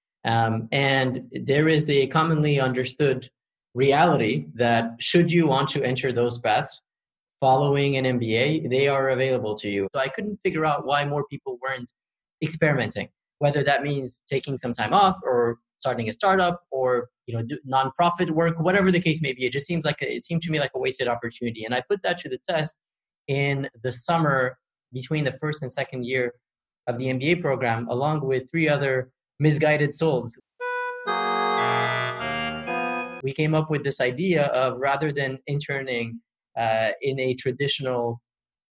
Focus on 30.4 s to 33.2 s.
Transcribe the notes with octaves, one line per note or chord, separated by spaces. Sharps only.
B4
F#3 A#3 G#4 D#6 G6
B2 E5 D6
D#2 A#3 F6
F3 B3 G#5